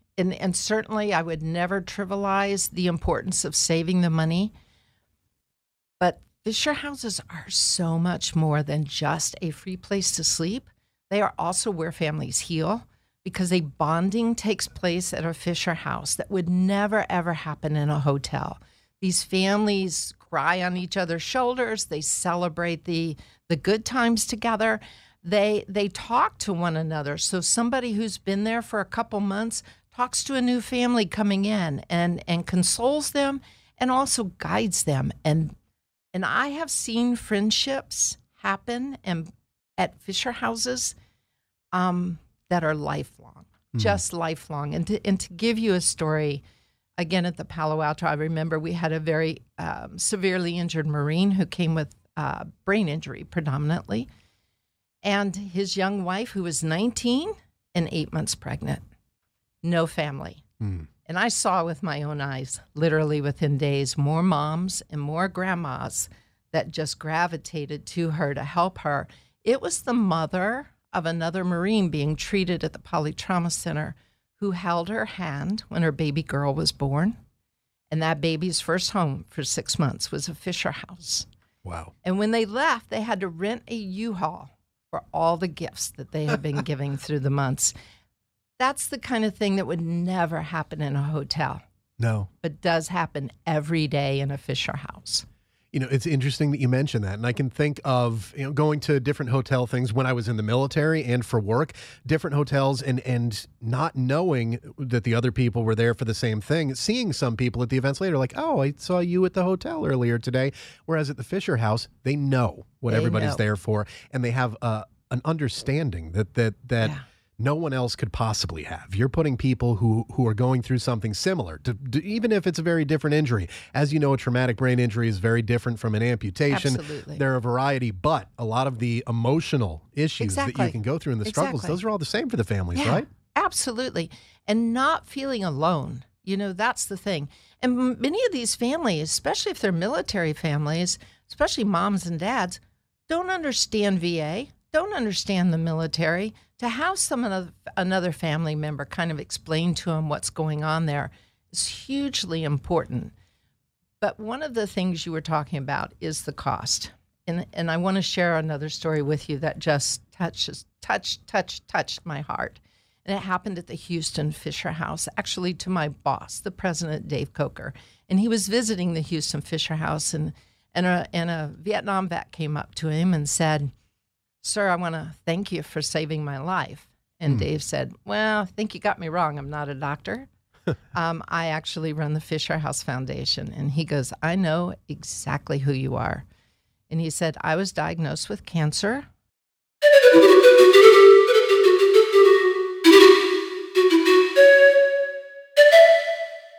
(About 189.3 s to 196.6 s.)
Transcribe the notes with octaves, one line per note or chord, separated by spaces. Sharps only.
D5
C#5
B4
E4
G4
F#4
B4
F#4
G4
A4
G4
B4
A4
G4
F#4
G4
A4
G4
F#4
E4
G4
F#4
F#4
E4
F#4
C#5
D5
E5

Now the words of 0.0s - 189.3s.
And, and certainly, I would never trivialize the importance of saving the money. But Fisher houses are so much more than just a free place to sleep. They are also where families heal because a bonding takes place at a Fisher house that would never, ever happen in a hotel. These families cry on each other's shoulders, they celebrate the, the good times together. They, they talk to one another. So somebody who's been there for a couple months talks to a new family coming in and, and consoles them and also guides them. And and I have seen friendships happen and at Fisher houses um, that are lifelong, mm-hmm. just lifelong. And to, and to give you a story, again at the Palo Alto, I remember we had a very um, severely injured Marine who came with uh, brain injury predominantly, and his young wife, who was 19 and eight months pregnant, no family. Mm. And I saw with my own eyes, literally within days, more moms and more grandmas that just gravitated to her to help her. It was the mother of another Marine being treated at the Polytrauma Center who held her hand when her baby girl was born. And that baby's first home for six months was a Fisher house. Wow. And when they left, they had to rent a U Haul for all the gifts that they had been giving through the months. That's the kind of thing that would never happen in a hotel. No. But does happen every day in a Fisher house. You know, it's interesting that you mention that. And I can think of, you know, going to different hotel things when I was in the military and for work, different hotels and and not knowing that the other people were there for the same thing, seeing some people at the events later like, "Oh, I saw you at the hotel earlier today." Whereas at the Fisher house, they know what They everybody's know. there for and they have uh, an understanding that that that Yeah. No one else could possibly have. You're putting people who who are going through something similar, to, to- even if it's a very different injury. As you know, a traumatic brain injury is very different from an amputation. Absolutely. There are a variety, but a lot of the emotional issues that you can go through and the struggles, Exactly. those are all the same for the families, Yeah, right? Absolutely. And not feeling alone. You know, that's the thing. And many of these families, especially if they're military families, especially moms and dads, don't understand VA, don't understand the military. To have some another, another family member kind of explain to them what's going on there is hugely important. But one of the things you were talking about is the cost. And, and I want to share another story with you that just touches, touched, touched, touched my heart. And it happened at the Houston Fisher House, actually to my boss, the president, Dave Coker. And he was visiting the Houston Fisher House, and, and, a, and a Vietnam vet came up to him and said, Sir, I want to thank you for saving my life. And Dave said, Well, I think you got me wrong. I'm not a doctor. um, I actually run the Fisher House Foundation. And he goes, I know exactly who you are. And he said, I was diagnosed with cancer